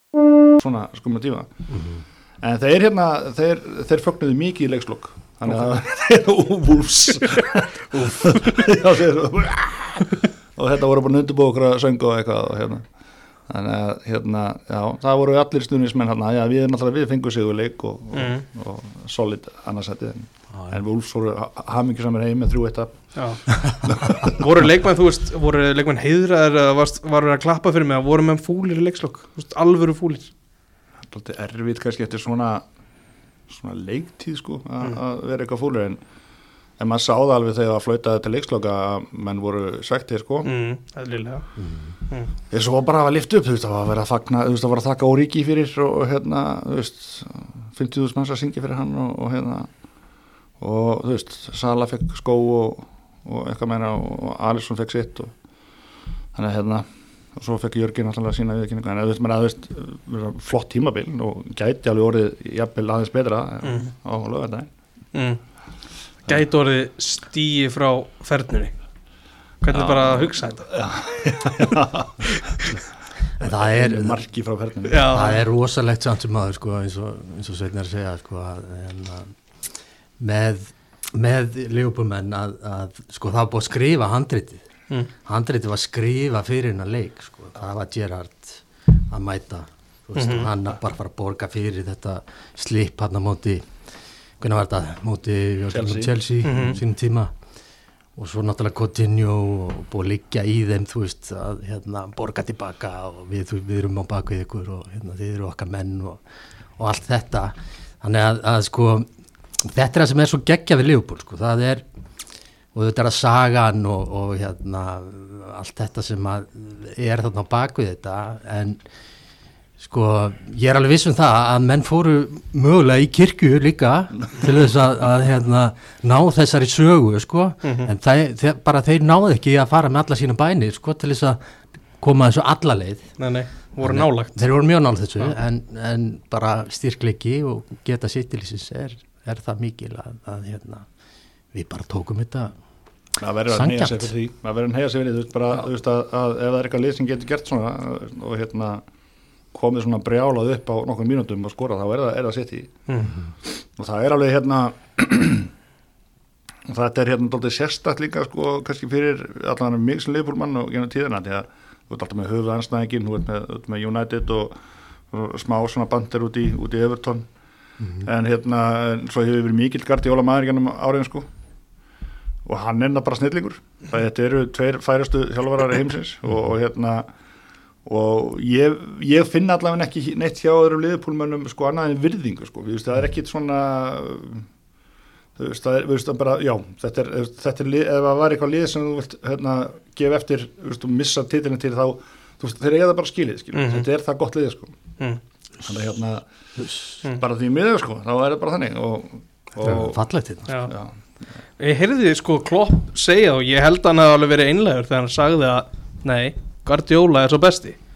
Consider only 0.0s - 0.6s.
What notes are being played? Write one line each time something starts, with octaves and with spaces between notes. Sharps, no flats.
D4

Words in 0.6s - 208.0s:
svona skumma tíma, en þeir hérna, þeir, þeir fögnuðu mikið í leikslokk, þannig að þeir eru þeir, og þetta voru bara að söngu og eitthvað og hérna þannig að hérna, já, það voru allir stuðnismenn hérna, já, við náttúrulega við fengum sig leik og, og, Mm. og solid annarsætti en, en við Úlfs voru hamingi saman heim með þrjú eitt Já. voru leikmenn, þú veist, voru leikmenn heiðraðar eða varst, var að klappa fyrir mig að voru menn fúlir í leikslokk, alvöru fúlir Dálítið erfitt kannski eftir svona svona leiktíð sko a- Mm. að vera eitthvað fúlir en en maður sáði alveg þegar það flautaði til leiksloka að menn voru svektir sko mm, eðlilega mm. Ég svo bara að lift upp, þú veist, það var að vera að fagna, þú veist, það var að þakka Óríki fyrir og, og hérna, þú veist, 50.000 manns að syngja fyrir hann og, og hérna, og þú veist, Sala fekk skó og, og eitthvað meira og Alisson fekk sitt og þannig að hérna, og svo fekk Jörgin alltaf sína viðkynningu, en þú veist, maður, þú veist, vera flott tímabil og gæti alveg orðið jafnvel aðeins betra Mm. á lögandaginn. Mm. Gæti orðið stíi frá fernunni hvernig Já. bara að hugsa þetta en það er, marki frá fernum. Já, það er rosalegt samt sem maður sko, eins og, eins og Sveitnar segja sko, að, en, að, með, með Leopoldmenn að, að sko, það var búið að skrifa handritið mm. handritið var skrifa fyrir hennar leik sko. það var Gerard að mæta veist, Mhm. hann að bara fara að borga fyrir þetta slip hann á móti hvernig var þetta, móti Chelsea. Chelsea Mhm. sínum tíma og svo náttúrulega Coutinho og búið að liggja í þeim þú veist, að hérna, borga tilbaka og við, við erum á bakvið ykkur og hérna, þið eru okkar menn og, og allt þetta þannig að, að sko þetta er það sem er svo geggja við Liverpool sko, það er og þetta er að sagan og, og hérna allt þetta sem að er þarna á bakvið þetta en sko ég er alveg viss um það að menn fóru mögulega í kirkju líka til þess að, að hérna, ná þessari sögu sko. En það, þeir, bara þeir náðu ekki að fara með alla sína bænir sko til þess að koma þessu alla leið. Nei, nei, voru nálagt þeir voru mjög nála þessu en, en bara styrkleiki og geta sittilísins er, er það mikil að, að hérna, við bara tókum þetta Það verður að neyja sig Sanngjarnt. fyrir því. Það verður að neyja sig fyrir því Þú veist bara, þú veist að, að ef það er eitthvað lið sem getur gert svona og hérna komið svona brjálað upp á nokkur mínútum og skora þá er það, er það sitt í. Mm. og það er alveg hérna og þetta er hérna dálítið sérstakt líka sko kannski fyrir allan mig sem leifbúlmann og genið tíðina því að þú ert alltaf með höfuð anstæðingin þú ert með, með United og, og smá svona bandir út í, út í Everton. En hérna en svo hefur verið mikill gart í óla maður gennum áriðin sko. Og hann er bara snillingur. Það þetta eru tveir færastu hjálfarar heimsins og, og hérna og ég, ég finna allavega ekki neitt hjá öðrum liðupúlmönnum sko annað en virðingu sko, Við veist, það er ekkit svona þú veist, það er, veist, það bara, já þetta er, þetta er lið, ef það var eitthvað lið sem þú vilt hérna, gefa eftir, þú veist, og missa titilin til þá, þú veist, þeir eiga það bara skilið skilið, Mhm. þetta er það gott lið sko Mm. þannig að hérna, bara því miður sko, þá er það bara þannig og, þetta og fallegt hérna Já. já, Ég heyrði sko Klopp segja og ég held að hann hafi alveg verið einlegur þegar hann sagði að nei, Guardiola er svo besti